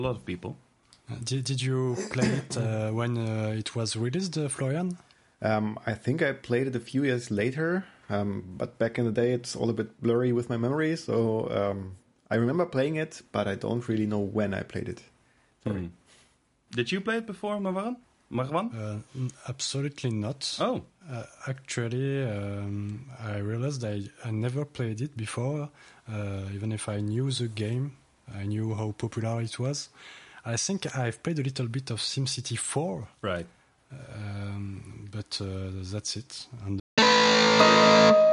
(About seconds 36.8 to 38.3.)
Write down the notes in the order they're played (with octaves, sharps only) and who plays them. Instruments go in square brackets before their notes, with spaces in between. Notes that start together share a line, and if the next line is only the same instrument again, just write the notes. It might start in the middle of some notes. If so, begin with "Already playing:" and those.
[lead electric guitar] A3 B4
[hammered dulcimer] D#5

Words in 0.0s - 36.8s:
lot of people. Uh, Did, did you play it uh, when uh, it was released, uh, Florian? Um, I think I played it a few years later, um, but back in the day it's all a bit blurry with my memory. So um, I remember playing it, but I don't really know when I played it. Sorry. Hmm. Did you play it before, Marwan? Marwan? Uh, absolutely not. Oh, Uh, actually, um, I realized I, I never played it before, uh, even if I knew the game, I knew how popular it was. I think I've played a little bit of SimCity 4, right. Um, but uh, that's it. And